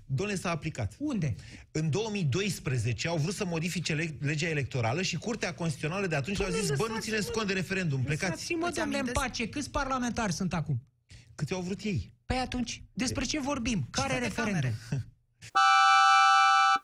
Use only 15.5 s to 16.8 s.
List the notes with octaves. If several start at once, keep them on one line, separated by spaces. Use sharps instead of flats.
G5 D6 E6 F#6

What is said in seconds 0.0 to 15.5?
Doamne, s-a aplicat. Unde? În 2012 au vrut să modifice le- legea electorală și Curtea Constituțională de atunci le-a zis, bă, nu țineți cont de referendum, plecați. Lăsați-mă, Îți domnule, în amintesc? pace. Câți parlamentari sunt acum? Câte au vrut ei. Păi atunci, despre ce vorbim? Care de referendum? Camere.